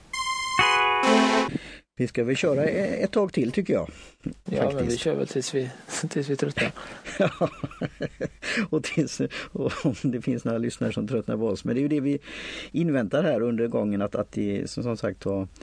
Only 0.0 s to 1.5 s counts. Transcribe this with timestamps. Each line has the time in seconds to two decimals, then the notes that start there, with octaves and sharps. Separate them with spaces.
0.13 C6
0.59 F#4 G#4 B4
1.03 A3 C4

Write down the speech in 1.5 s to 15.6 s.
Vi ska väl köra e- ett tag till tycker jag. Ja, Faktiskt. men vi kör väl tills vi, tills vi tröttnar. ja, och, tills, och om det finns några lyssnare som tröttnar på oss. Men det är ju det vi inväntar här under gången att, att det, som sagt var,